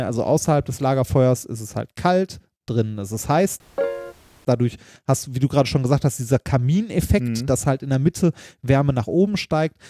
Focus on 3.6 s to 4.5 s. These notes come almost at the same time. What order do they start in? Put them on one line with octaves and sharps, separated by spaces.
C#5 A#4 F4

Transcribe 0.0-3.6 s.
ne, Also außerhalb des Lagerfeuers ist es halt kalt, drinnen ist es heiß.